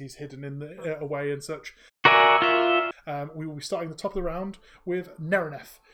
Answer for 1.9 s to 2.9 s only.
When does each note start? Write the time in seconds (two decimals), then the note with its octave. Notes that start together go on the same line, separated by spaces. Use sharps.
2.05 F#4 A#4 D5 E5 G#5
2.42 F4 E5